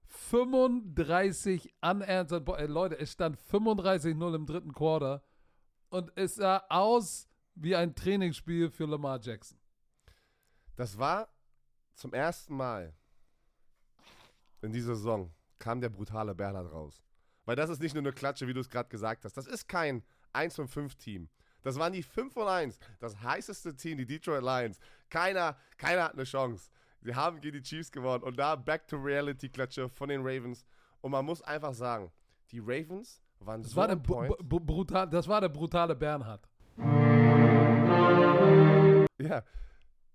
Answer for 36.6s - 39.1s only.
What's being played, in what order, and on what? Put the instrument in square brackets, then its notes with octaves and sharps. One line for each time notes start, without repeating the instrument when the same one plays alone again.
[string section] A#2 D3
D3 F3
D#3 G3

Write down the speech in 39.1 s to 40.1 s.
Ja.